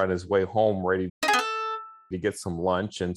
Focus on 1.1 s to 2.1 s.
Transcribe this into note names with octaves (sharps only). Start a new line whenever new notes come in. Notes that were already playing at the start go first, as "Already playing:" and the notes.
D#4
G#4
B3
A4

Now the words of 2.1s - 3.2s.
to get some lunch and